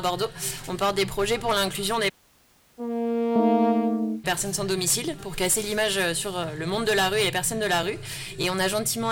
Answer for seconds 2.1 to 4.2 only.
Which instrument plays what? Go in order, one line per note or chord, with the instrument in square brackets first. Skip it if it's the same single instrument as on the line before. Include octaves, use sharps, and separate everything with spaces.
[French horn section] A#3
[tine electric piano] A3 D#4